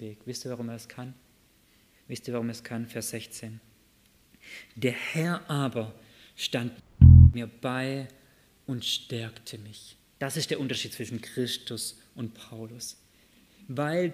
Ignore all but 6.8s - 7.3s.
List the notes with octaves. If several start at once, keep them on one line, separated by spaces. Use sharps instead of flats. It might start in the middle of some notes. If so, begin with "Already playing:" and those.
E1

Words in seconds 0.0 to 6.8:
Weg. Wisst ihr, warum er es kann? Wisst ihr, warum er es kann? Vers 16. Der Herr aber stand